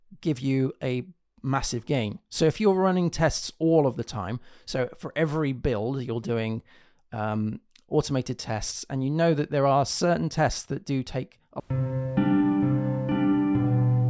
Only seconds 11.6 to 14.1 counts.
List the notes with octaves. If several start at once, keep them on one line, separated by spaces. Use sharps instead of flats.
C3
G3 D4
C3
G3 D4
B2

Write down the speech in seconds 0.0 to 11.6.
give you a massive gain. So if you're running tests all of the time, so for every build you're doing um, automated tests, and you know that there are certain tests that do take a